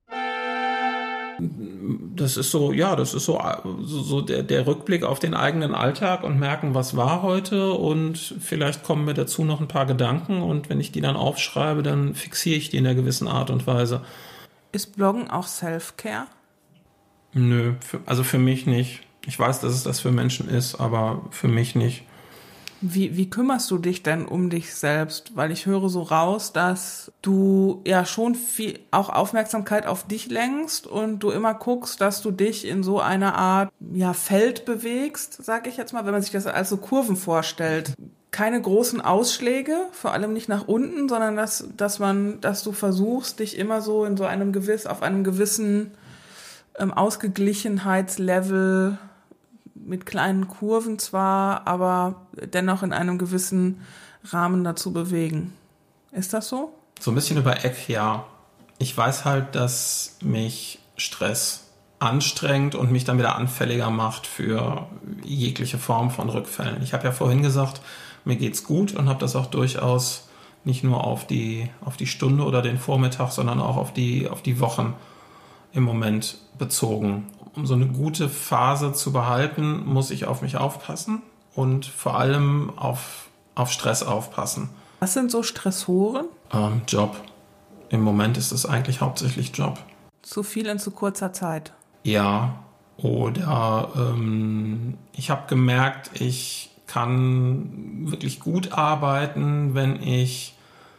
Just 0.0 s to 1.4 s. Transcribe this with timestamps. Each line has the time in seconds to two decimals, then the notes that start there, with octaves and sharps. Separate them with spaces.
0.12 B3 A4 F5 G5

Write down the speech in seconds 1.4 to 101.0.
das ist so, ja, das ist so, so, der, der Rückblick auf den eigenen Alltag und merken, was war heute und vielleicht kommen mir dazu noch ein paar Gedanken und wenn ich die dann aufschreibe, dann fixiere ich die in einer gewissen Art und Weise. Ist Bloggen auch Self-Care? Nö, für, also für mich nicht. Ich weiß, dass es das für Menschen ist, aber für mich nicht. Wie, wie kümmerst du dich denn um dich selbst? Weil ich höre so raus, dass du ja schon viel auch Aufmerksamkeit auf dich lenkst und du immer guckst, dass du dich in so einer Art ja Feld bewegst, sag ich jetzt mal, wenn man sich das als so Kurven vorstellt. Keine großen Ausschläge, vor allem nicht nach unten, sondern dass, dass man, dass du versuchst, dich immer so in so einem gewiss, auf einem gewissen ähm, Ausgeglichenheitslevel mit kleinen Kurven zwar, aber dennoch in einem gewissen Rahmen dazu bewegen. Ist das so? So ein bisschen über Eck, ja. Ich weiß halt, dass mich Stress anstrengt und mich dann wieder anfälliger macht für jegliche Form von Rückfällen. Ich habe ja vorhin gesagt, mir geht's gut und habe das auch durchaus nicht nur auf die, auf die Stunde oder den Vormittag, sondern auch auf die, auf die Wochen im Moment bezogen. Um so eine gute Phase zu behalten, muss ich auf mich aufpassen und vor allem auf, auf Stress aufpassen. Was sind so Stressoren? Ähm, Job. Im Moment ist es eigentlich hauptsächlich Job. Zu viel in zu kurzer Zeit. Ja. Oder ähm, ich habe gemerkt, ich kann wirklich gut arbeiten, wenn ich